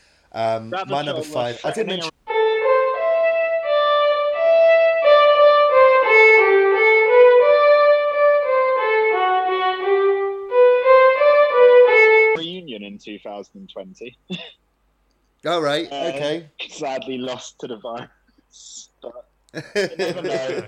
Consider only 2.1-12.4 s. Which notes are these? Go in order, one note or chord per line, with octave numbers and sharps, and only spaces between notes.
A4
C5
E5
D5
E5
D5
D5
C5
A4
G4
A4
B4
D5
D5
C5
A4
F#4
F#4
G4
B4
C5
D5
B4
A4